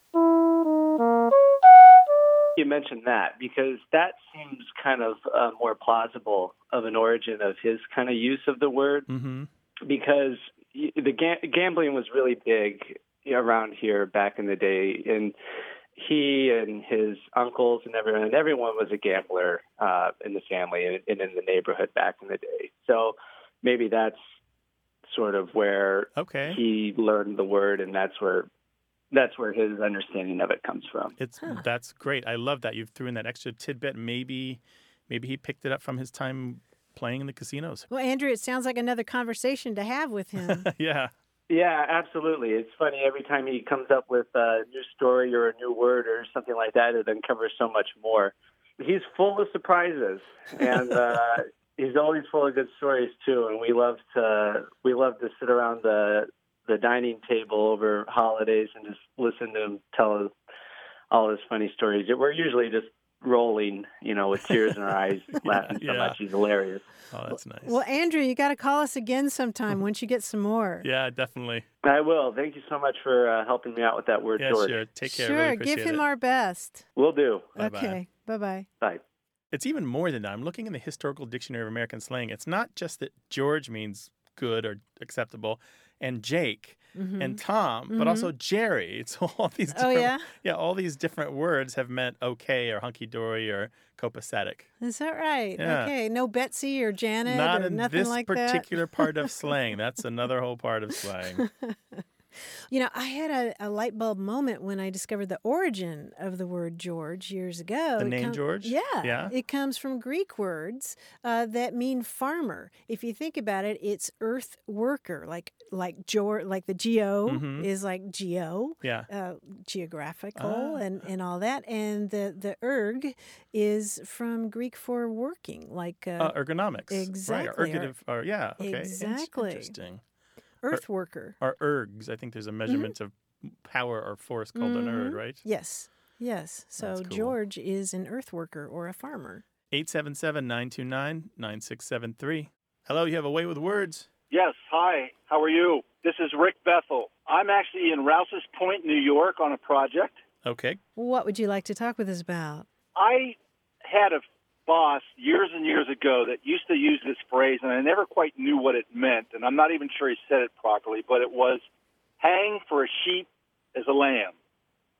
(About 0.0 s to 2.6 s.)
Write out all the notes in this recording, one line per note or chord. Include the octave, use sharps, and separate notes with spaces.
E4
D#4
A#3
C#5
F#5
D5